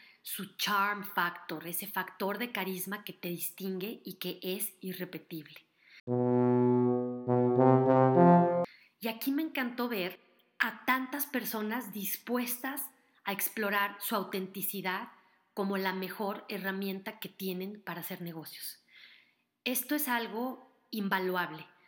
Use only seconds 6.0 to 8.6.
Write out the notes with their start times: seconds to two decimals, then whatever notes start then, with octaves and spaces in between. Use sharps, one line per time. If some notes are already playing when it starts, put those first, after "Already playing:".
6.09 B2
7.27 B2
7.57 C3
7.87 C3
8.16 F3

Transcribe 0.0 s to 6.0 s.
su charm factor, ese factor de carisma que te distingue y que es irrepetible.